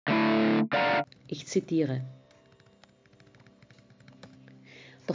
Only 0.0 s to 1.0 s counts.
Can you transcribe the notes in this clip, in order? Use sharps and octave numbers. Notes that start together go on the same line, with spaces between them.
D3 A3 E4
D3 D5 F5 F#5 A#5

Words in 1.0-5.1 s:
Ich zitiere. Der